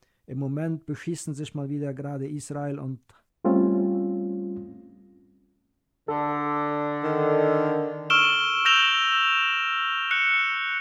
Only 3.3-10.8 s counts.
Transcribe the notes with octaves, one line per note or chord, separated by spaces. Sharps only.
G3 A3 C4 C#4 F4
D3 A4
D#3
C#6 E6 F6 D7 E7 G7
E6 G6 A#6 E7 F7 G7
F#6 C#7